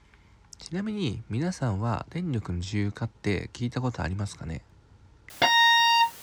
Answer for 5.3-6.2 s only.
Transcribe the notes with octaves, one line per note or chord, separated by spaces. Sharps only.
A#5